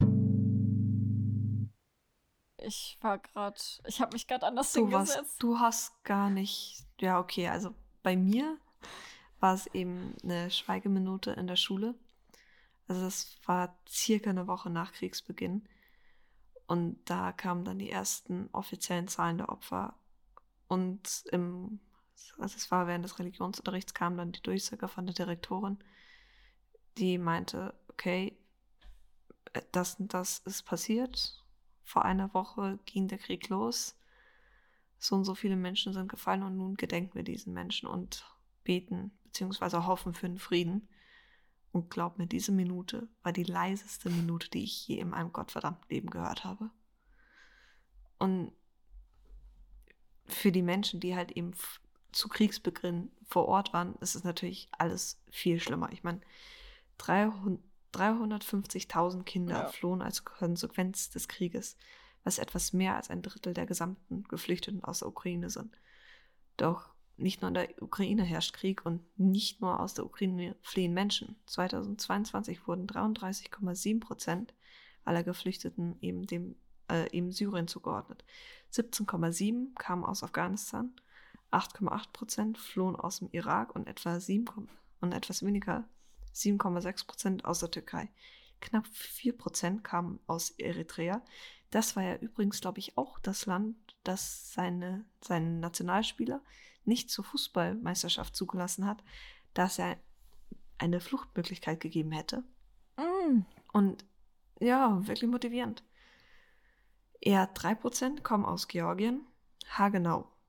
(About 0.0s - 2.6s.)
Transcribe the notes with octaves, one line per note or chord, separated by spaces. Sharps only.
G#2 C3 G3 A3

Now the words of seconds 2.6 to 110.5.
ich war gerade. Ich habe mich gerade anders Du, hingesetzt. du hast gar nicht. Ja, okay, also bei mir war es eben eine Schweigeminute in der Schule. Also das war circa eine Woche nach Kriegsbeginn. Und da kamen dann die ersten offiziellen Zahlen der Opfer. Und im, also es war während des Religionsunterrichts kam dann die Durchsage von der Direktorin, die meinte, okay, das und das ist passiert. Vor einer Woche ging der Krieg los so und so viele Menschen sind gefallen und nun gedenken wir diesen Menschen und beten beziehungsweise hoffen für den Frieden. Und glaub mir, diese Minute war die leiseste Minute, die ich je in meinem gottverdammten Leben gehört habe. Und für die Menschen, die halt eben zu Kriegsbeginn vor Ort waren, ist es natürlich alles viel schlimmer. Ich meine, 300 350.000 Kinder Ja. flohen als Konsequenz des Krieges, was etwas mehr als ein Drittel der gesamten Geflüchteten aus der Ukraine sind. Doch nicht nur in der Ukraine herrscht Krieg und nicht nur aus der Ukraine fliehen Menschen. 2022 wurden 33,7 Prozent aller Geflüchteten eben dem äh, eben Syrien zugeordnet. 17,7 kamen aus Afghanistan, 8,8 Prozent flohen aus dem Irak und etwa 7, und etwas weniger 7,6 Prozent aus der Türkei. Knapp 4% kamen aus Eritrea. Das war ja übrigens, glaube ich, auch das Land, das seine, seinen Nationalspieler nicht zur Fußballmeisterschaft zugelassen hat, da es ja eine Fluchtmöglichkeit gegeben hätte. Mm. Und ja, wirklich motivierend. Eher 3% kommen aus Georgien. Haargenau.